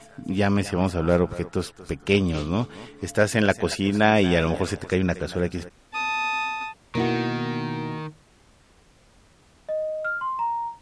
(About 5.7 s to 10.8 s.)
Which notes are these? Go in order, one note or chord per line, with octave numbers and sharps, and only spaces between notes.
A5 D#6
B2 D#3 A#3 B3 D#4 E4 F#4
D#5
F6
C6
A#5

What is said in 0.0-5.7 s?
Llámese, vamos a hablar objetos pequeños, ¿no? Estás en la cocina y a lo mejor se te cae una cazuela que dices,